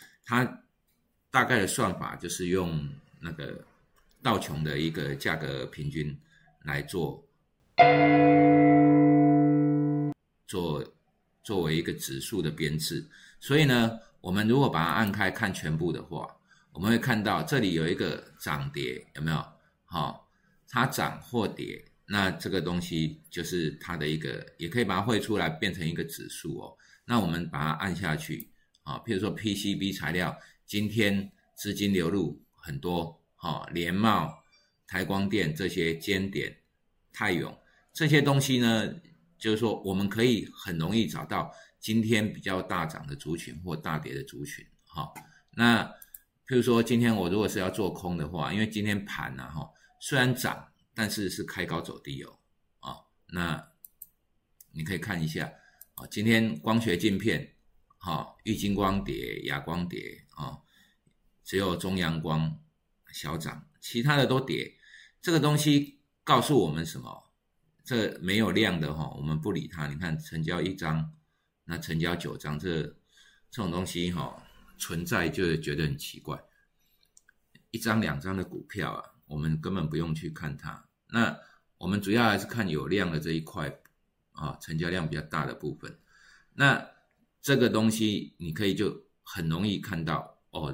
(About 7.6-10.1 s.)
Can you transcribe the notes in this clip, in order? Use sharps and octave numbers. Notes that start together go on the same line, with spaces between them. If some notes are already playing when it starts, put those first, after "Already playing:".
D3 B4 F5